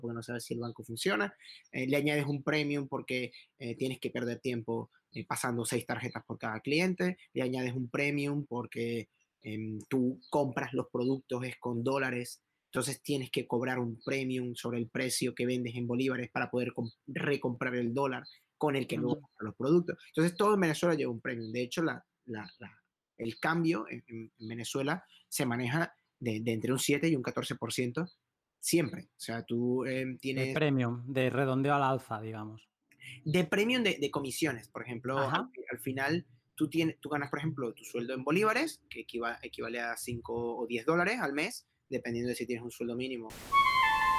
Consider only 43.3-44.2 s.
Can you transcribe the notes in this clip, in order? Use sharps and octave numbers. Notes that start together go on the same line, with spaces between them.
C#6
C6
A5
C6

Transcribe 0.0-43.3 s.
porque no sabes si el banco funciona. Eh, le añades un premium porque eh, tienes que perder tiempo eh, pasando seis tarjetas por cada cliente. Le añades un premium porque em, tú compras los productos es con dólares. Entonces tienes que cobrar un premium sobre el precio que vendes en bolívares para poder recomprar el dólar con el que luego compras los productos. Entonces todo en Venezuela lleva un premium. De hecho, la, el cambio en Venezuela se maneja de, entre un 7 y un 14% siempre. O sea, tú eh, tienes... De premium, de redondeo al alza, digamos. De premium de, comisiones, por ejemplo, al, final tú, tienes, tú ganas, por ejemplo, tu sueldo en bolívares, que equivale a 5 o 10 dólares al mes, dependiendo de si tienes un sueldo mínimo